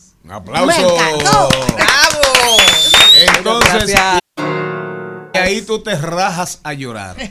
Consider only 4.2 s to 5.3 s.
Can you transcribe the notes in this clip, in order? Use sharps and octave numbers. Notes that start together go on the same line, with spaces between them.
A#2 D#3 F#3 A3 C5 A#5